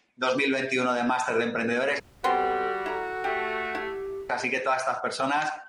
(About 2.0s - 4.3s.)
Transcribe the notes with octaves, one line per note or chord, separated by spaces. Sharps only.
G3 B3 C4 F#4 A4 C6
E4 A4 A#5
A3 G4
E4 G4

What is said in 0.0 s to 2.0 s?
2021 de Máster de Emprendedores.